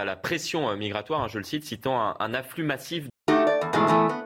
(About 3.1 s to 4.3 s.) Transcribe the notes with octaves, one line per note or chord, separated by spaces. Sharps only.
A3 D#4 F#4 G4
D5
E2
G#2 B2 E3 G#3 A3
A#2 E3 A3 B3
B3